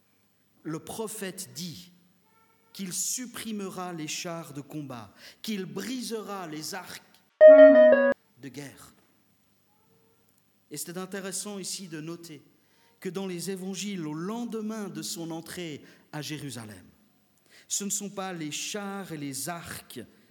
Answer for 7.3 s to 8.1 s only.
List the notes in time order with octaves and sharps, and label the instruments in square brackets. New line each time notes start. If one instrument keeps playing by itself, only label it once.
[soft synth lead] D#5
[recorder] C#4
[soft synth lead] D#5
[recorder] B3
[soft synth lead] D#5
C#5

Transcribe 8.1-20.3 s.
de guerre. Et c'est intéressant ici de noter que dans les évangiles, au lendemain de son entrée à Jérusalem, ce ne sont pas les chars et les arcs